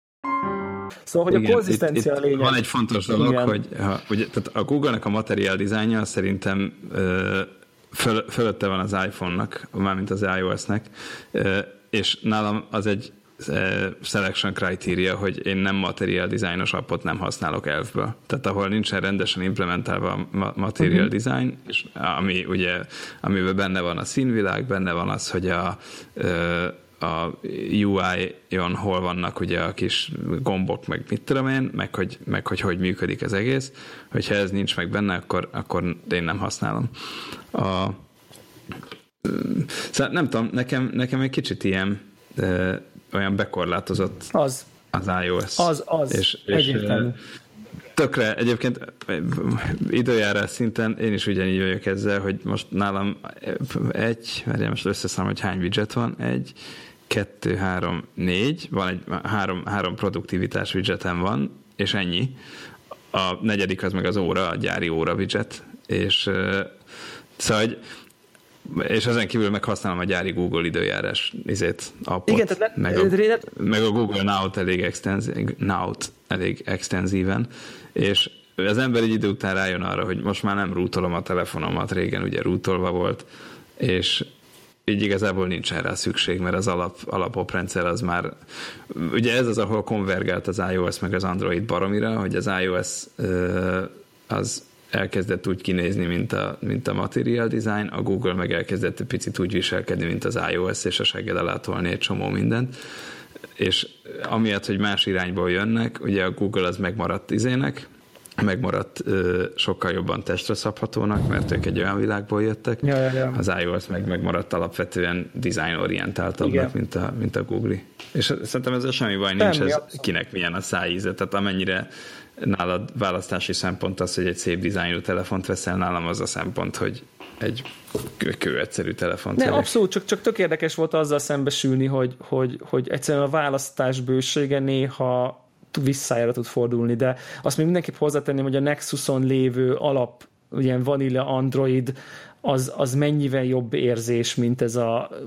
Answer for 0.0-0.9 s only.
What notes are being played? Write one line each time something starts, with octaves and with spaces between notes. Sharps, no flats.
C#4 C6
G3
G2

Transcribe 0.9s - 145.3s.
Szóval, hogy Igen, a konzisztencia a lényeg. Van egy fontos dolog, Igen. hogy ha, ugye, tehát a Google-nek a materiál dizájnja szerintem ö, föl, fölötte van az iPhone-nak, mármint az iOS-nek, ö, és nálam az egy selection criteria, hogy én nem material designos appot nem használok elfből. Tehát ahol nincsen rendesen implementálva a material uh-huh. design, és ami ugye, amiben benne van a színvilág, benne van az, hogy a, a UI-on hol vannak ugye a kis gombok, meg mit tudom én, meg hogy, meg hogy hogy működik az egész. Hogyha ez nincs meg benne, akkor, akkor én nem használom. A, szóval nem tudom, nekem, nekem egy kicsit ilyen olyan bekorlátozott az. az iOS. Az, az, és, és egyértelmű. Tökre, egyébként időjárás szinten én is ugyanígy vagyok ezzel, hogy most nálam egy, mert most összeszámolom, hogy hány widget van, egy, kettő, három, négy, van egy három, három produktivitás widgetem van, és ennyi. A negyedik az meg az óra, a gyári óra widget, és szóval, hogy és ezen kívül meg használom a gyári Google időjárás izét, appot, Igen, tehát meg, a, rédet... meg a Google Now-t elég, extenzív, Now-t elég extenzíven, és az ember egy idő után rájön arra, hogy most már nem rútolom a telefonomat, régen ugye rútolva volt, és így igazából nincsen rá szükség, mert az alap, alapoprendszer az már, ugye ez az, ahol konvergált az iOS meg az Android baromira, hogy az iOS az elkezdett úgy kinézni, mint a, mint a material design, a Google meg elkezdett egy picit úgy viselkedni, mint az iOS, és a segged alá tolni egy csomó mindent. És amiatt, hogy más irányból jönnek, ugye a Google az megmaradt izének, megmaradt ö, sokkal jobban testre szabhatónak, mert ők egy olyan világból jöttek. Ja, ja, ja. Az iOS meg megmaradt alapvetően design-orientáltabbnak, mint a, mint a Google. És szerintem ez semmi baj nincs, ez kinek milyen a szájíze. Tehát amennyire nálad választási szempont az, hogy egy szép dizájnú telefont veszel, nálam az a szempont, hogy egy kő egyszerű telefont. Nem, abszolút, csak, csak tök érdekes volt azzal szembesülni, hogy, hogy, hogy egyszerűen a választás bősége néha visszájára tud fordulni, de azt még mindenképp hozzátenném, hogy a Nexuson lévő alap ilyen vanilla Android az, az mennyivel jobb érzés, mint ez a